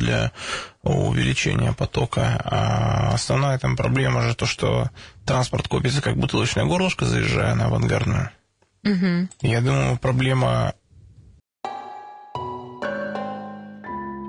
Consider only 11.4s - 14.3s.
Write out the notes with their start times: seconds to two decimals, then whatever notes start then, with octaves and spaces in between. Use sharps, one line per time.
11.65 G4 G#5
12.35 B2 B5
12.82 G#1 C#5 D5 F#6 G6
13.15 C4
13.84 C#2 B5 A6